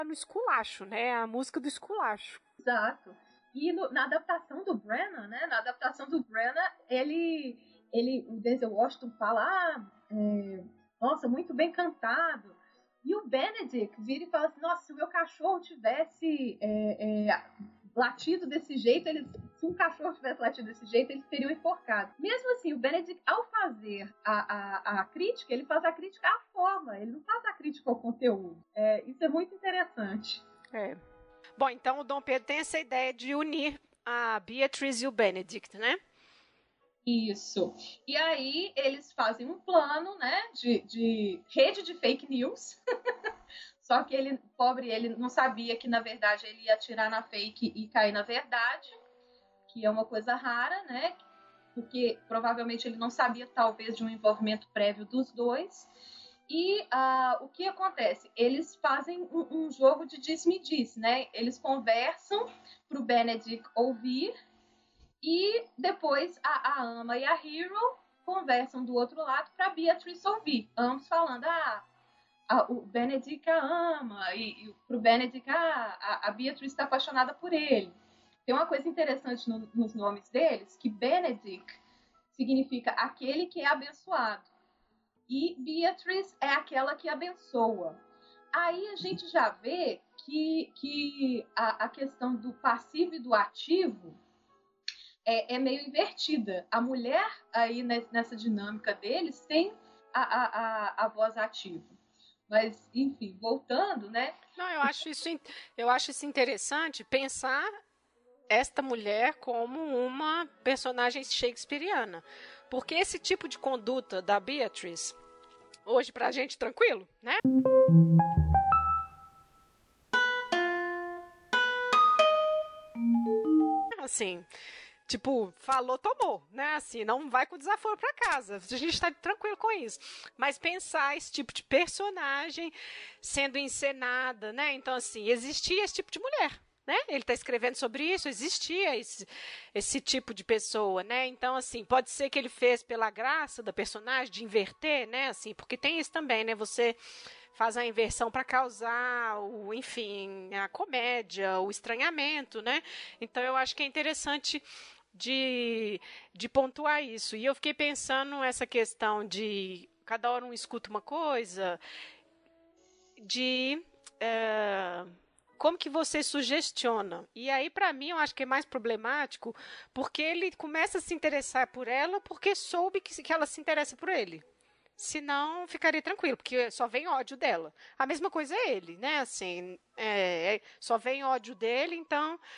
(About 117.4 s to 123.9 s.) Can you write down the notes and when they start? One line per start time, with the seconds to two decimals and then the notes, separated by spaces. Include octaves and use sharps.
117.45 C4
117.65 C5
117.88 E3
118.19 G#5
118.37 D#2
118.54 G5
118.72 E6
120.13 B4
120.52 F4
121.53 B4
121.93 D#6
122.19 D#5
122.95 A#3
123.14 G#5
123.26 A4
123.45 D#4
123.60 G5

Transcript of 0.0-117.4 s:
no esculacho, né? A música do esculacho. Exato. E no, na adaptação do Brennan, né? Na adaptação do Brennan, ele, ele o Denzel Washington fala, ah, é, nossa, muito bem cantado. E o Benedict vira e fala assim, nossa, se o meu cachorro tivesse é, é, latido desse jeito, eles, se um cachorro tivesse latido desse jeito, eles teriam enforcado. Mesmo assim, o Benedict, ao fazer a, a, a crítica, ele faz a crítica à forma, ele não faz a crítica ao conteúdo. É, isso é muito interessante. É. Bom, então o Dom Pedro tem essa ideia de unir a Beatriz e o Benedict, né? Isso. E aí eles fazem um plano, né, de, de rede de fake news Só que ele, pobre, ele não sabia que na verdade ele ia atirar na fake e cair na verdade, que é uma coisa rara, né? Porque provavelmente ele não sabia, talvez, de um envolvimento prévio dos dois. E uh, o que acontece? Eles fazem um, um jogo de diz-me-diz, né? Eles conversam para o Benedict ouvir e depois a, a Ama e a Hero conversam do outro lado para Beatrice ouvir, ambos falando: ah, a, o Benedict a ama, e, e pro Benedict a, a, a Beatriz está apaixonada por ele. Tem uma coisa interessante no, nos nomes deles, que Benedict significa aquele que é abençoado. E Beatriz é aquela que abençoa. Aí a gente já vê que, que a, a questão do passivo e do ativo é, é, meio invertida. A mulher aí nessa dinâmica deles tem a, a, a, a voz ativa. Mas, enfim, voltando, né? Não, eu acho isso, eu acho isso interessante pensar esta mulher como uma personagem shakespeariana. Porque esse tipo de conduta da Beatriz, hoje pra gente tranquilo, né?